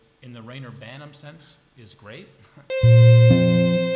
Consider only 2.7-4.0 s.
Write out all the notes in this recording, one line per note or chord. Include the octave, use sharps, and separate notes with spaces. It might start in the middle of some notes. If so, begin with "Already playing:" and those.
Already playing: C5
A#2
F3 C4